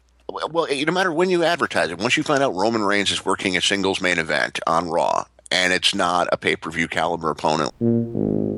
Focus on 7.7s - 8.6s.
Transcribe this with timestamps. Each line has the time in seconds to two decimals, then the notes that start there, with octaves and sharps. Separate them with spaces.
7.81 A#2
8.13 G#1